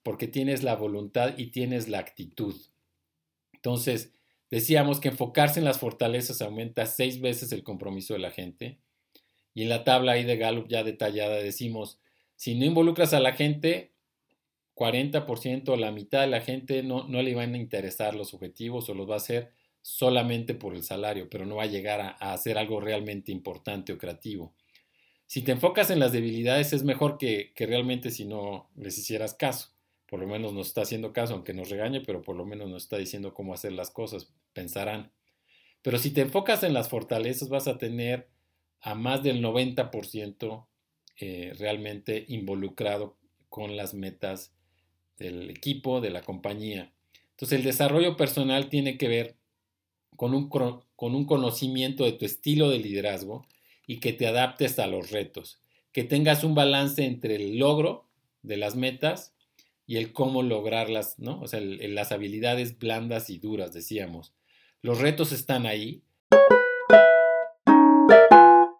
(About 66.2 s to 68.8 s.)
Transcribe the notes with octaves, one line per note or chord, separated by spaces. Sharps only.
C#5
B4
B4 E5
C#4 D#4
A#4 D5 E5
F4 B4 G#5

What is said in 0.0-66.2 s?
porque tienes la voluntad y tienes la actitud. Entonces, decíamos que enfocarse en las fortalezas aumenta seis veces el compromiso de la gente. Y en la tabla ahí de Gallup ya detallada decimos, si no involucras a la gente, 40% o la mitad de la gente no, no, le van a interesar los objetivos o los va a hacer solamente por el salario, pero no va a llegar a, hacer algo realmente importante o creativo. Si te enfocas en las debilidades es mejor que, realmente si no les hicieras caso, por lo menos nos está haciendo caso, aunque nos regañe, pero por lo menos nos está diciendo cómo hacer las cosas, pensarán. Pero si te enfocas en las fortalezas, vas a tener a más del 90% eh, realmente involucrado con las metas del equipo, de la compañía. Entonces el desarrollo personal tiene que ver con un, con un conocimiento de tu estilo de liderazgo y que te adaptes a los retos, que tengas un balance entre el logro de las metas y el cómo lograrlas, ¿no? O sea, las habilidades blandas y duras, decíamos. Los retos están ahí,